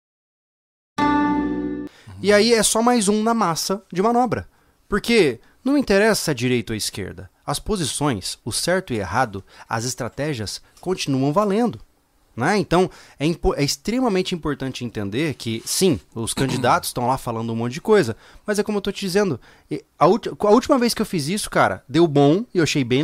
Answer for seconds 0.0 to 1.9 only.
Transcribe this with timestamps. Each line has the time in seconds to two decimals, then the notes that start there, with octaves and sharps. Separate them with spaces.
0.98 C2 D4 A5
1.22 B1